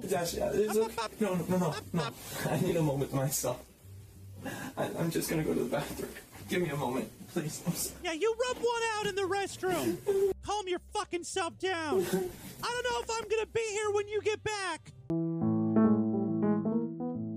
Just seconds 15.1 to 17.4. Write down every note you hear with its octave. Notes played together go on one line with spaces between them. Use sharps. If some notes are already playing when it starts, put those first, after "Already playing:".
Already playing: E3
A2
A3
A2 G#3
G3
E3
G#3
A3
E3 A#3
B3
A2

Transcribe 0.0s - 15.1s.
Dashy, uh, it's okay. No, no, no, no, no. I need a moment myself. I, I'm just gonna go to the bathroom. Give me a moment, please. Yeah, you rub one out in the restroom. Calm your fucking self down. I don't know if I'm gonna be here when you get back.